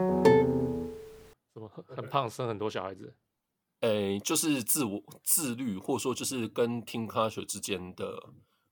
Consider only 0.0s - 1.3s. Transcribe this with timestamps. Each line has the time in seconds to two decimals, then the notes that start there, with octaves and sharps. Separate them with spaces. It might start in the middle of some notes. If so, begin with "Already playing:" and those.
Already playing: F#3
0.09 E2
0.25 C3 A4
0.42 E2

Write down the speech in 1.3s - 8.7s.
什么很很胖，生很多小孩子？诶、欸，就是自我自律，或者说就是跟 Team Culture 之间的